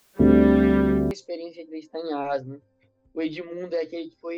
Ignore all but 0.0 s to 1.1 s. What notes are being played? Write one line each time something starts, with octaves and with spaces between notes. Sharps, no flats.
D2 D3 G3 A3 C4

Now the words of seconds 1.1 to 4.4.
experiência de acreditar em asma. O Edmundo é aquele que foi